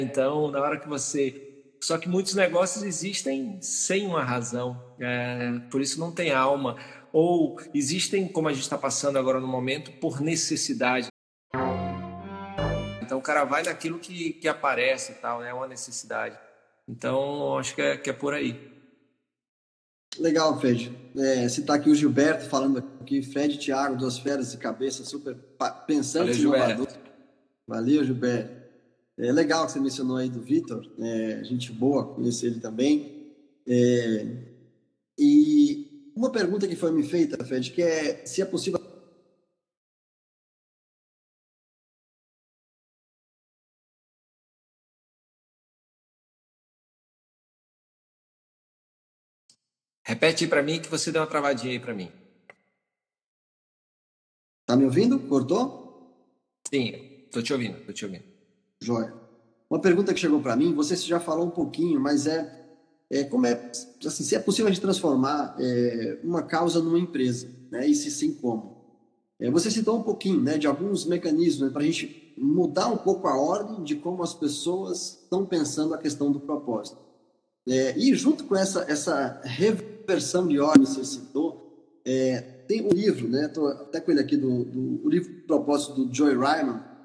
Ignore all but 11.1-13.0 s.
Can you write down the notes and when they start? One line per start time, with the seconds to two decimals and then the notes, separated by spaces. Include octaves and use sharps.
11.54 F#2 C3 F4
12.19 G3
12.58 G#1 D5